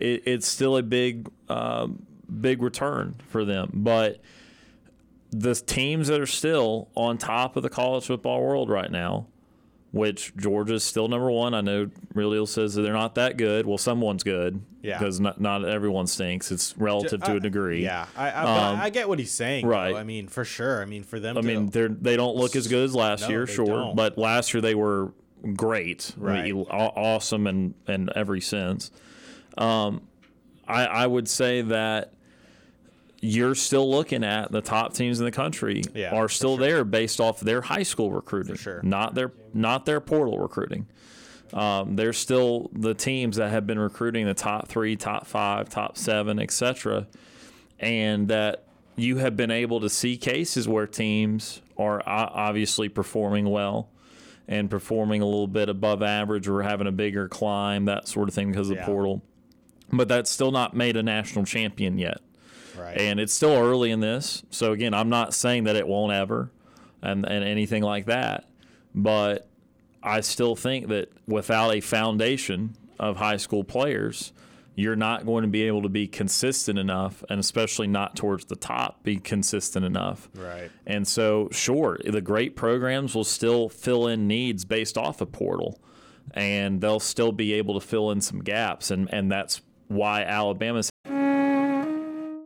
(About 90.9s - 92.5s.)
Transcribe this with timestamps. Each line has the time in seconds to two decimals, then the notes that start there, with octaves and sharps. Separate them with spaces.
91.10 C#4
91.87 D#4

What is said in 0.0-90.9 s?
It, it's still a big, um, big return for them, but. The teams that are still on top of the college football world right now which Georgia's still number one. I know Real Deal says that they're not that good. Well, someone's good. Yeah. Because not, not everyone stinks. It's relative to a degree. Yeah. I, I, um, I get what he's saying. Right. Though. I mean, for sure. I mean, for them. I to, mean, they're they don't look as good as last no, year, sure. Don't. But last year they were great. Right. Awesome in, in every sense. Um, I, I would say that you're still looking at the top teams in the country yeah, are still sure. there based off their high school recruiting, sure. not their not their portal recruiting. Um, they're still the teams that have been recruiting the top three, top five, top seven, etc., and that you have been able to see cases where teams are obviously performing well and performing a little bit above average or having a bigger climb, that sort of thing because of yeah. the portal. But that's still not made a national champion yet. Right. And it's still early in this. So, again, I'm not saying that it won't ever and, and anything like that. But I still think that without a foundation of high school players, you're not going to be able to be consistent enough, and especially not towards the top, be consistent enough. Right. And so, sure, the great programs will still fill in needs based off a portal, and they'll still be able to fill in some gaps, and and that's why Alabama's